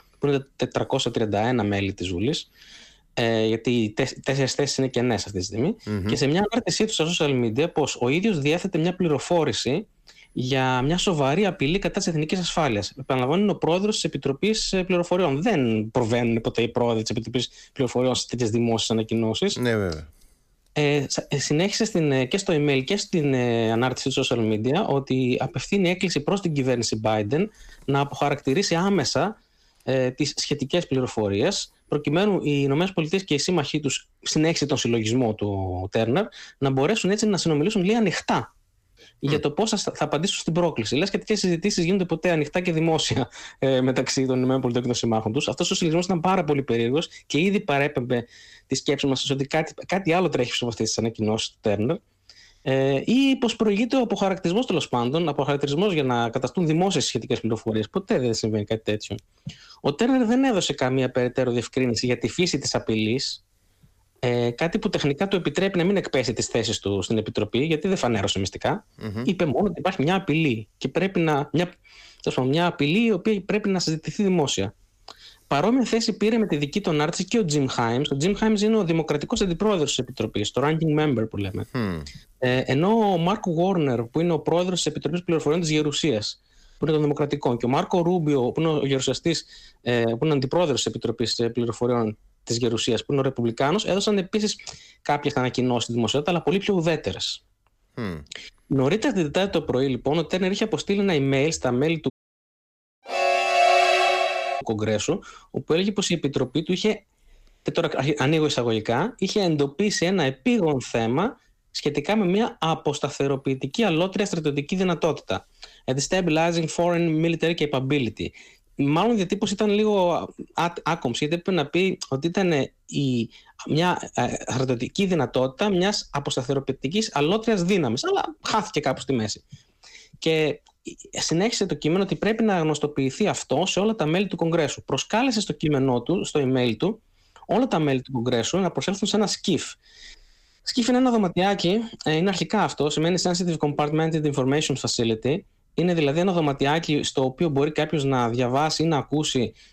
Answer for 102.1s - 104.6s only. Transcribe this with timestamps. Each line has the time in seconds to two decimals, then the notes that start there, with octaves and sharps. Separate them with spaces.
103.08 F#4 C#5 D5 E5 F5 G5